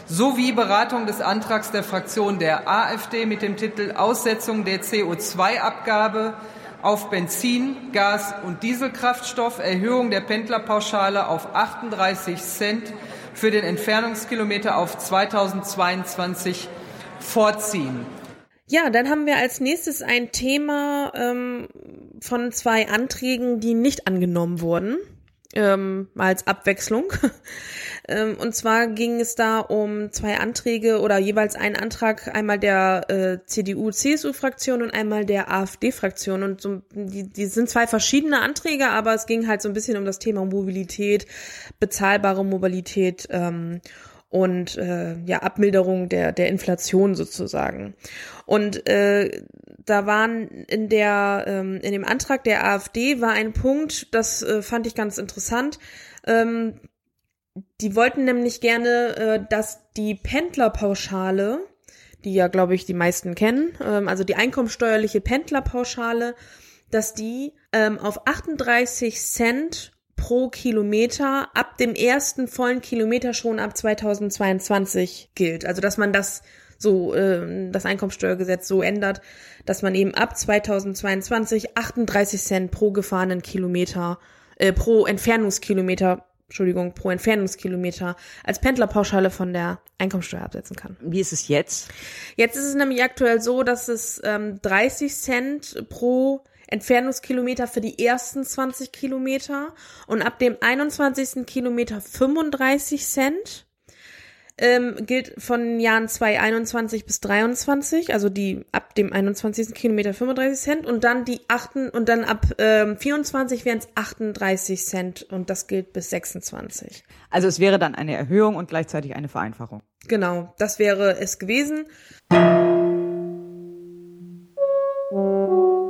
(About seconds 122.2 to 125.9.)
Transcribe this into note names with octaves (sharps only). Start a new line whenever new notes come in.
F3 F4 D#5 E5
C#5
G3
F#4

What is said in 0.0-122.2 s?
sowie Beratung des Antrags der Fraktion der AfD mit dem Titel Aussetzung der CO2-Abgabe auf Benzin, Gas und Dieselkraftstoff, Erhöhung der Pendlerpauschale auf 38 Cent für den Entfernungskilometer auf 2022 vorziehen. Ja, dann haben wir als nächstes ein Thema ähm, von zwei Anträgen, die nicht angenommen wurden ähm, als Abwechslung. ähm, und zwar ging es da um zwei Anträge oder jeweils einen Antrag, einmal der äh, CDU-CSU-Fraktion und einmal der AfD-Fraktion. Und so, die, die sind zwei verschiedene Anträge, aber es ging halt so ein bisschen um das Thema Mobilität, bezahlbare Mobilität. Ähm, und äh, ja Abmilderung der der Inflation sozusagen. Und äh, da waren in der ähm, in dem Antrag der AfD war ein Punkt, das äh, fand ich ganz interessant. Ähm, die wollten nämlich gerne, äh, dass die Pendlerpauschale, die ja glaube ich die meisten kennen, ähm, also die einkommensteuerliche Pendlerpauschale, dass die ähm, auf 38 Cent pro Kilometer ab dem ersten vollen Kilometer schon ab 2022 gilt. Also dass man das so äh, das Einkommensteuergesetz so ändert, dass man eben ab 2022 38 Cent pro gefahrenen Kilometer, äh, pro Entfernungskilometer Entschuldigung, pro Entfernungskilometer als Pendlerpauschale von der Einkommensteuer absetzen kann. Wie ist es jetzt? Jetzt ist es nämlich aktuell so, dass es ähm, 30 Cent pro Entfernungskilometer für die ersten 20 Kilometer und ab dem 21. Kilometer 35 Cent ähm, gilt von den Jahren 2021 bis 23, also die ab dem 21. Kilometer 35 Cent und dann die achten und dann ab ähm, 24 wären es 38 Cent und das gilt bis 26. Also es wäre dann eine Erhöhung und gleichzeitig eine Vereinfachung. Genau, das wäre es gewesen.